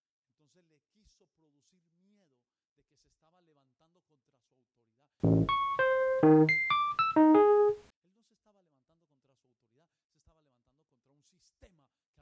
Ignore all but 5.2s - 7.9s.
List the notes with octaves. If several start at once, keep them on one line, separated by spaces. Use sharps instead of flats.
A1
C#6
C5
D#3
C7
D6
E6
D#4
G#4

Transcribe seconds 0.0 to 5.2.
Entonces le quiso producir miedo de que se estaba levantando contra su autoridad.